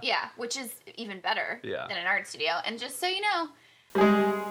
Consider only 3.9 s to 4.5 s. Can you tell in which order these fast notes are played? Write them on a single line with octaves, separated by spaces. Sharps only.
G3 G#4 G#3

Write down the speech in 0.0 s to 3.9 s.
Yeah, which is even better Yeah. than an art studio. And just so you know,